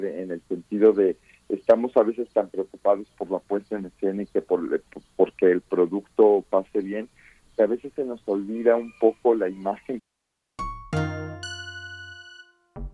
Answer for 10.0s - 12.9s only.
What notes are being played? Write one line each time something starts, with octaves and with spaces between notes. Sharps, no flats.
D1 C#6
F#2 D#3 F4 F5
F#6
F#1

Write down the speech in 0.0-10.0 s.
en el sentido de estamos a veces tan preocupados por la puesta en escena y que por porque el producto pase bien que a veces se nos olvida un poco la imagen